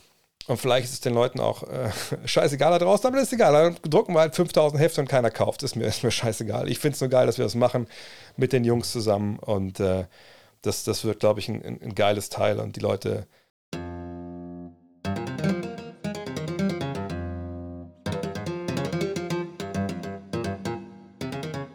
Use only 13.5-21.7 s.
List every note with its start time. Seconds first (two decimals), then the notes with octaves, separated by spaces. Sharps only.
13.73 F2
15.05 G2
15.16 A#2
15.27 C3
15.38 D#3
15.44 G3
15.49 F3
15.63 A#3
15.78 A#3
16.04 G#3
16.15 G#3
16.26 C3
16.36 D#3
16.48 F3
16.59 G3
16.69 F3
16.81 C#3
16.95 G2
17.10 F2
18.06 G#2
18.12 G2
18.23 G2
18.35 G#2
18.46 F3
18.68 C3
18.77 C#3
18.85 D#3
18.92 F3
19.01 G3
19.16 F3
19.30 F3
19.60 G2
19.74 G2
19.89 F2
20.03 G2
20.33 A#2
20.44 G2
20.65 A#2
21.21 C3
21.32 C#3
21.43 D#3
21.54 C#3